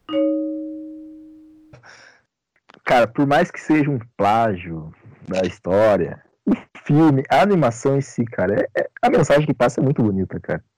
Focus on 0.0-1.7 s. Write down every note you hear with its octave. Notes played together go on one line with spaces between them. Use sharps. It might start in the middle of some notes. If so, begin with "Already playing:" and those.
D#4 C#5